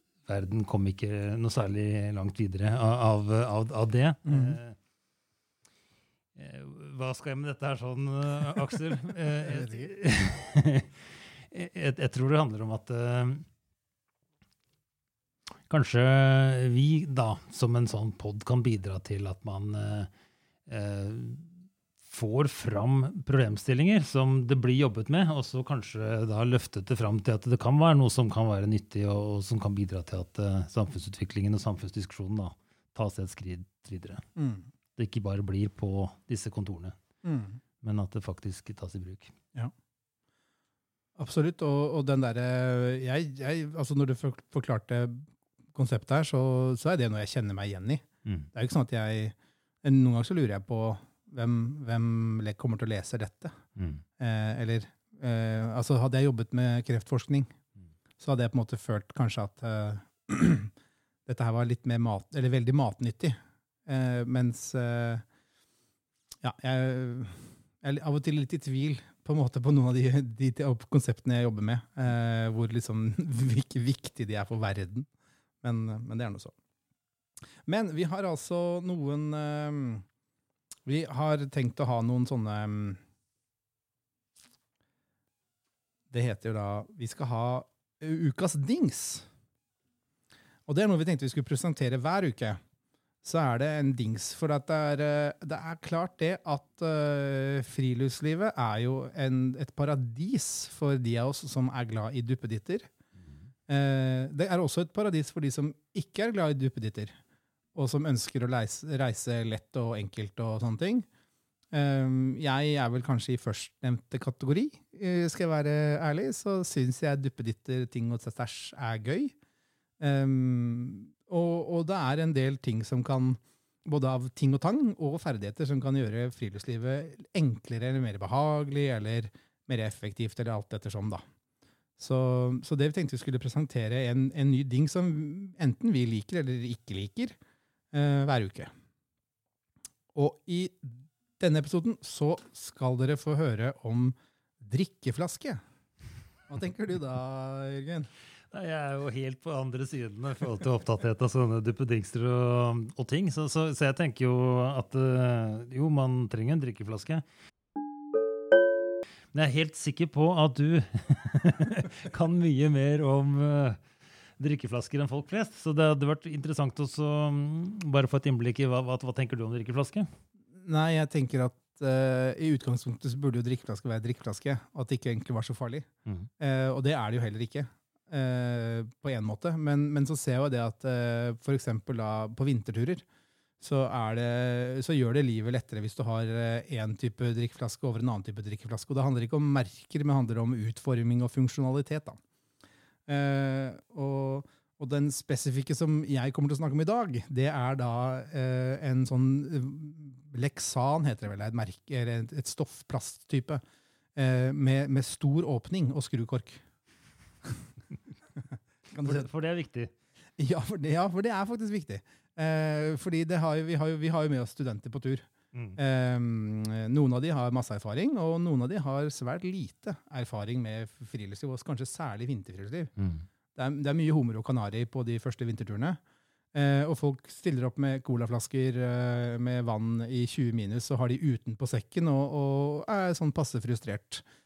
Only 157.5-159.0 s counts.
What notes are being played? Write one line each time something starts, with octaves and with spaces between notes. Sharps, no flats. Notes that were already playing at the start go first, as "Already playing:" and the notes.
D4
A4 C#5
F4 C#5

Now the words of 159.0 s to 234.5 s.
Men jeg er helt sikker på at du kan mye mer om uh, drikkeflasker enn folk flest. Så det hadde vært interessant å mm, bare få et innblikk i hva, hva, hva, tenker du om drikkeflaske? Nei, jeg tenker at uh, i utgangspunktet så burde jo drikkeflaske være drikkeflaske. Og at det ikke egentlig var så farlig. Mm. Uh, og det er det jo heller ikke. Uh, på en måte. Men, men, så ser jeg jo det at uh, f.eks. på vinterturer så, det, så, gjør det livet lettere hvis du har én type drikkeflaske over en annen type drikkeflaske. Og det handler ikke om merker, men det handler om utforming og funksjonalitet. da. Eh, og, og, den spesifikke som jeg kommer til å snakke om i dag, det er da eh, en sånn eh, Leksan, heter det vel, et, merke, et, et stoffplasttype med, med, stor åpning og skrukork. for, for det er viktig? Ja for, det, ja, for det, er faktisk viktig. Eh, fordi det har, jo- vi, har jo, vi har jo med oss studenter på tur. Eh, noen av de har masse erfaring, og noen av de har svært lite erfaring med friluftsliv, og kanskje særlig vinterfriluftsliv. Mm. Det er, det er mye hummer og kanari på de første vinterturene. Eh, og folk stiller opp med colaflasker eh, med vann i 20 minus, og har de utenpå sekken og, og er sånn passe frustrert